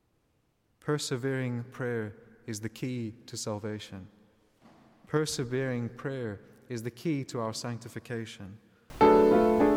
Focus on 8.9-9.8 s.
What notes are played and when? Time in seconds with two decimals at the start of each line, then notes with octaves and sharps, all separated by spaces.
9.01 F#3 A3 D4 G#4 A4 B4
9.30 A3 F4 B4
9.59 A3 D4 G#4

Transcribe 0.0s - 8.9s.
Persevering prayer is the key to salvation. Persevering prayer is the key to our sanctification.